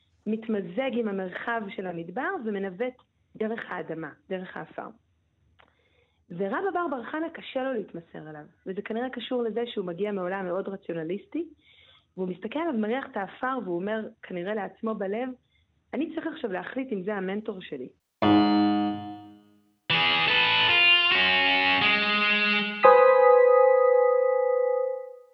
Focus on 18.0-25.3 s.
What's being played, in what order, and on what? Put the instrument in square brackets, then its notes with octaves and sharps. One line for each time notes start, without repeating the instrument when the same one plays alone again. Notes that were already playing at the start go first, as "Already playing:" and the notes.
[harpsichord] G#2
[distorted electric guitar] E3 G#4
A4 B4
F4
C#4 F#4
G#3
[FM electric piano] B4 C5 G#5 D#6 B6